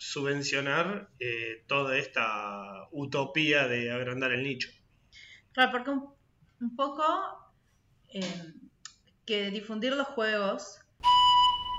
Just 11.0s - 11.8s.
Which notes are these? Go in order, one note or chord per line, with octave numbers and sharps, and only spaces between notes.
B5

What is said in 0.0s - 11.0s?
subvencionar eh, toda esta utopía de agrandar el nicho. Claro, porque un, un poco eh, que difundir los juegos